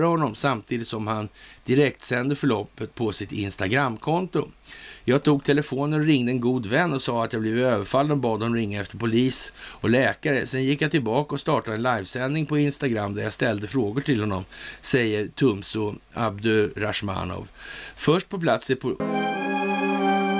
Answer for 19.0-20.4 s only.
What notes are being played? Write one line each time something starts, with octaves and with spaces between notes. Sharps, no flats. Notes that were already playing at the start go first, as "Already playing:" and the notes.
Already playing: E3 G#3 C4
G5
G3 C#4 G#5
G5